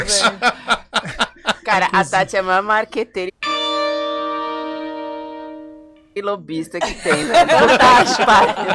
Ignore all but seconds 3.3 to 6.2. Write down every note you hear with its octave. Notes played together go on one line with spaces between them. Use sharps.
D#4 A#4 D5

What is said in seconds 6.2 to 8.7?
e lobista que tem, né? Fantástico, para.